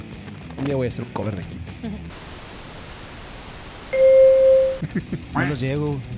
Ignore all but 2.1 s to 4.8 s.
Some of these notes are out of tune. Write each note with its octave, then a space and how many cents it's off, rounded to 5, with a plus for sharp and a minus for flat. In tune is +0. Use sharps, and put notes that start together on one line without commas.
C5 +20